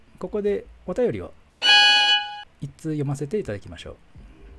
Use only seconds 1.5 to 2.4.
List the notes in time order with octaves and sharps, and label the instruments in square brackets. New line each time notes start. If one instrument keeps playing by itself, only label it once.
[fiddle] G#5 F#6